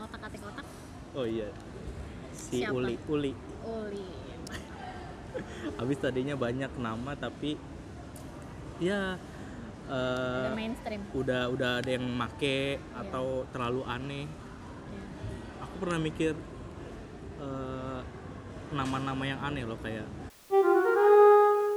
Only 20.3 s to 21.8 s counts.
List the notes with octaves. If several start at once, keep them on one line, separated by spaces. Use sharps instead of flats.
G4
F4
F#4
A#4
G#4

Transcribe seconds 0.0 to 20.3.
otak atik otak oh iya. Si Siapa? Uli Uli. Uli. Habis tadinya banyak nama tapi ya eh, udah mainstream. udah udah ada yang make Iya. atau terlalu aneh pernah mikir eh, nama-nama yang aneh loh kayak